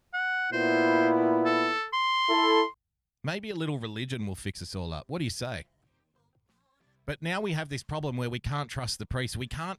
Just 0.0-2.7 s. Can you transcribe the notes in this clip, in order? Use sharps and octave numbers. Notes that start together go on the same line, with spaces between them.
F#5
A#2 B3 E4 C5
A4
C6
E4 A4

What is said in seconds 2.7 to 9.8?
Maybe a little religion will fix us all up. What do you say? But now we have this problem where we can't trust the priests. We can't